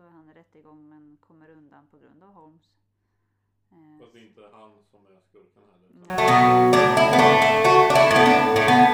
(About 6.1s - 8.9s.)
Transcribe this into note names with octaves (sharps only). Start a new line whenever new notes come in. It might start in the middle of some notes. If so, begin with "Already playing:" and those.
Already playing: F#3
A3
B2 B3
A2 D4
E4
B3
A3 D4
E4
A3 F#4
D4
E4
A2
B3
D4
A2 A3
B3